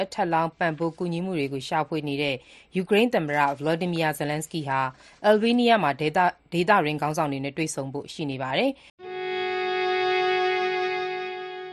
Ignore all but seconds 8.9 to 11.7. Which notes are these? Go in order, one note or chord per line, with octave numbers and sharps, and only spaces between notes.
F#4 G#4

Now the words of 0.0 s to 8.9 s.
ထပ်လောင်း ပံ့ပိုးကူညီမှုတွေရှာဖွေနေတဲ့ ယူကရိန်းသမ္မတ Volodymyr Zelenskyy ဟာ အယ်လ်ဘေးနီးယားမှာ ဒေသတွင်းခေါင်းဆောင်တွေနဲ့ တွေ့ဆုံဖို့ ရှိနေပါတယ်။